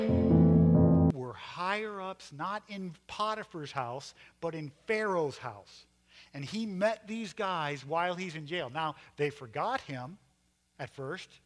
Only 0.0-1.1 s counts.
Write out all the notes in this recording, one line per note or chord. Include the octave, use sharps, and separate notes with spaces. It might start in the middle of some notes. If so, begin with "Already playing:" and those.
Already playing: A3 C5
F2
E3
E3
F2